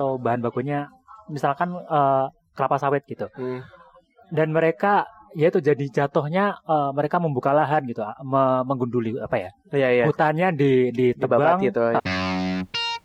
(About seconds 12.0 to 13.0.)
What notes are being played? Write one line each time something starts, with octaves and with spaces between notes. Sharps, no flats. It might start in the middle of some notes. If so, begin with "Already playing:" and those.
F#2
A#4